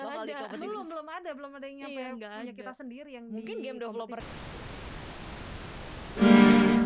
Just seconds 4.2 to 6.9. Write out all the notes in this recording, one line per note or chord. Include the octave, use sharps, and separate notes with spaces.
D3 G3 G#3 A#3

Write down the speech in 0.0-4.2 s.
bakal di ada kompetisi. belum belum ada belum ada yang nyampe Iya, nggak punya ada. kita sendiri yang mungkin game developer